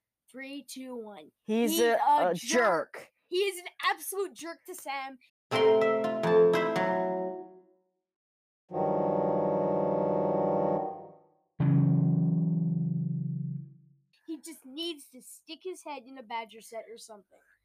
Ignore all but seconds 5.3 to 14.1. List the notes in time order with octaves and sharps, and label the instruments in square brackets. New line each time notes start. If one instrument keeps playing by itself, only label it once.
[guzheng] C3 A3 C4 A#4 F5 C6
E5
F4
F2 A5
E4 C5 E5
F#3
[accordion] G2 D#3 F3 F#3
[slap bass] C#3 E3 F#3